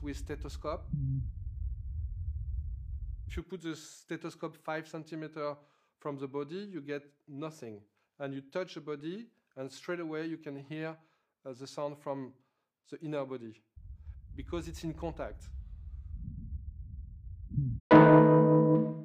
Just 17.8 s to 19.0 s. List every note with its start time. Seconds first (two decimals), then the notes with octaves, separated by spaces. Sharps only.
17.91 D#3 A3 D#4 B4